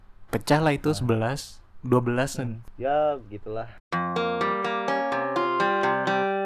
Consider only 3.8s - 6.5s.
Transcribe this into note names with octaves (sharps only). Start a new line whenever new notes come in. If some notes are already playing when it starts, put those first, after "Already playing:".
F2
A#3
G3
A#3
C#4
C3
F4
G3
C3
G3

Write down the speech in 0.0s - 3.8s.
pecah lah itu 11 12 an. ya gitulah.